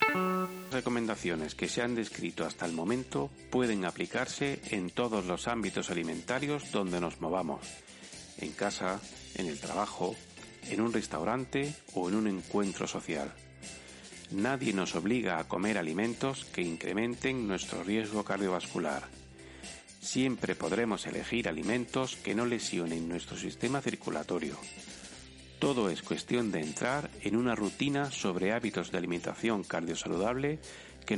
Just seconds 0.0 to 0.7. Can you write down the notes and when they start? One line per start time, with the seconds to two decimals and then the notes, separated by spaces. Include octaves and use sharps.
0.02 A4
0.08 D4
0.15 F#3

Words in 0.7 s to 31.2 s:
recomendaciones que se han descrito hasta el momento pueden aplicarse en todos los ámbitos alimentarios donde nos movamos, en casa, en el trabajo, en un restaurante o en un encuentro social. Nadie nos obliga a comer alimentos que incrementen nuestro riesgo cardiovascular siempre podremos elegir alimentos que no lesionen nuestro sistema circulatorio. Todo es cuestión de entrar en una rutina sobre hábitos de alimentación cardiosaludable que